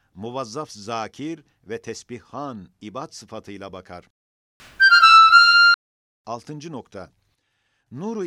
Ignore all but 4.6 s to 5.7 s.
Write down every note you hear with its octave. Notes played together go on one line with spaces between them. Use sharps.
G6
F6
E6
F6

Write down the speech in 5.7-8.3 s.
Altıncı nokta. Nuru